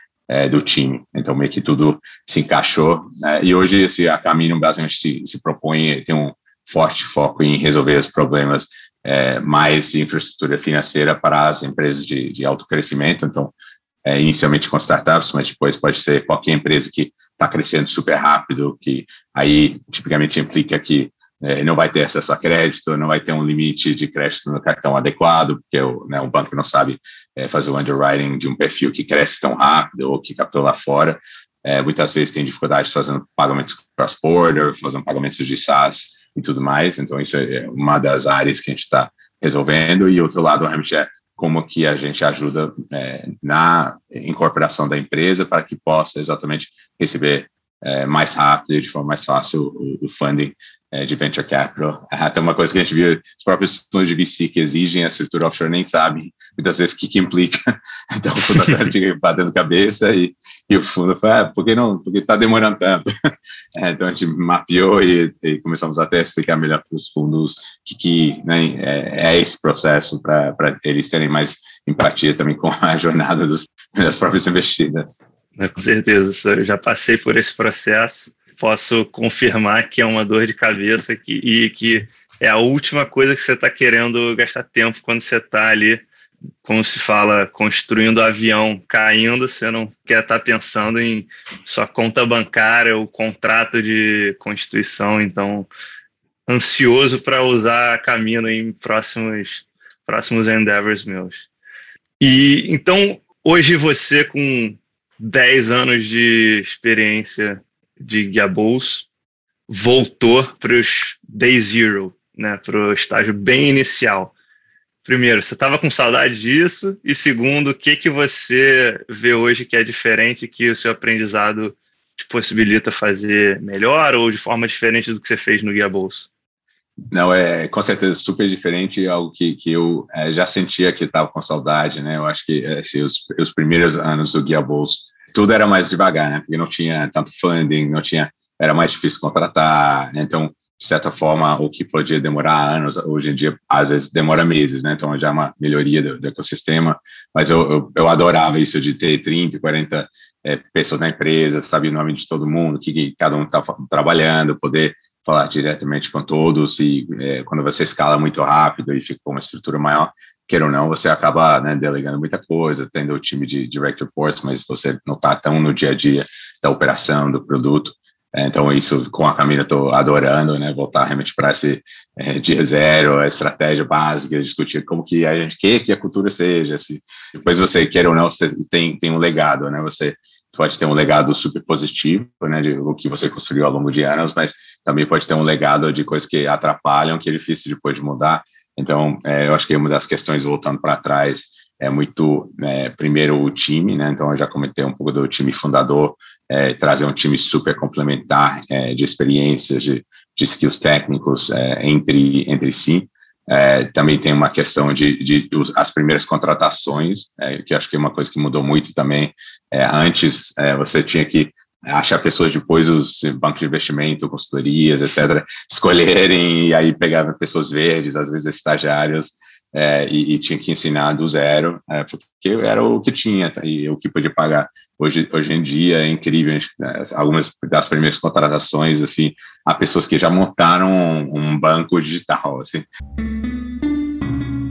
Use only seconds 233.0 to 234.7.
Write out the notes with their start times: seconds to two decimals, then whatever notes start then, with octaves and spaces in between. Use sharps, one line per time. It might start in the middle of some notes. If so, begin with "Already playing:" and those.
Already playing: C#2 C#3
233.18 A3
233.44 B3
233.82 D4
234.21 C#2 B2 C#4
234.41 C#4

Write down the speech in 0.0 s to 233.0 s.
é, do time. Então, meio que tudo se encaixou. Né? E hoje, esse, a Caminho basicamente se, se propõe, tem um forte foco em resolver os problemas é, mais de infraestrutura financeira para as empresas de, de alto crescimento. Então, é, inicialmente com startups, mas depois pode ser qualquer empresa que está crescendo super rápido, que aí tipicamente implica que é, não vai ter acesso a crédito, não vai ter um limite de crédito no cartão adequado, porque o, né, o banco não sabe é, fazer o underwriting de um perfil que cresce tão rápido ou que captou lá fora. É, muitas vezes tem dificuldade fazendo pagamentos cross-border, fazendo pagamentos de SaaS e tudo mais. Então, isso é uma das áreas que a gente está resolvendo. E outro lado, realmente, é como que a gente ajuda é, na incorporação da empresa para que possa exatamente receber é, mais rápido e de forma mais fácil o, o funding é, de venture capital. Até uma coisa que a gente viu, os próprios fundos de VC que exigem a estrutura offshore nem sabem muitas vezes o que, que implica. Então o fundador fica batendo cabeça e, e o fundo fala, ah, por que não? Porque está demorando tanto. É, então a gente mapeou e, e, começamos até a explicar melhor para os fundos que, que né, é, é, esse processo para eles terem mais empatia também com a jornada dos, das próprias investidas. Com certeza, eu já passei por esse processo posso confirmar que é uma dor de cabeça que, e que é a última coisa que você está querendo gastar tempo quando você está ali, como se fala, construindo avião caindo, você não quer estar tá pensando em sua conta bancária, o contrato de constituição, então ansioso para usar Camino em próximos próximos endeavors meus. E então hoje você com 10 anos de experiência de Guiabous voltou para os Day Zero, né, para o estágio bem inicial. Primeiro, você estava com saudade disso? E segundo, o que, que você vê hoje que é diferente, que o seu aprendizado te possibilita fazer melhor ou de forma diferente do que você fez no Guia Bolsa? Não, é com certeza super diferente, algo que, que eu é, já sentia que estava com saudade, né? Eu acho que assim, os, os primeiros anos do Guia Bolsa tudo era mais devagar, né? Porque não tinha tanto funding, não tinha, era mais difícil contratar, né? então de certa forma, o que podia demorar anos, hoje em dia, às vezes demora meses, né? Então já é uma melhoria do, do ecossistema, mas eu, eu, eu, adorava isso de ter 30, 40 é, pessoas na empresa, sabe o nome de todo mundo, que, que cada um está trabalhando, poder falar diretamente com todos e é, quando você escala muito rápido e fica com uma estrutura maior, queira ou não, você acaba né, delegando muita coisa, tendo o time de direct reports, mas você não está tão no dia a dia da operação, do produto. É, então, isso com a Camila estou adorando, né? Voltar realmente para esse é, dia zero, a estratégia básica, discutir como que a gente quer que a cultura seja. Se depois você quer ou não, você tem, tem um legado, né? Você pode ter um legado super positivo, né? De o que você construiu ao longo de anos, mas também pode ter um legado de coisas que atrapalham, que é difícil depois de mudar. Então, é, eu acho que uma das questões, voltando para trás, é muito, é, primeiro, o time, né? Então, eu já comentei um pouco do time fundador, é, trazer um time super complementar é, de experiências, de, de skills técnicos é, entre, entre si. É, também tem uma questão de, de, de as primeiras contratações, que acho que é uma coisa que mudou muito também. antes, você tinha que achar pessoas depois, os bancos de investimento, consultorias, etc., escolherem e aí pegava pessoas verdes, às vezes estagiários, é, e, e, tinha que ensinar do zero, é, porque era o que tinha tá, e o que podia pagar. Hoje, hoje em dia é incrível, gente, né, algumas das primeiras contratações, assim, há pessoas que já montaram um banco digital, assim,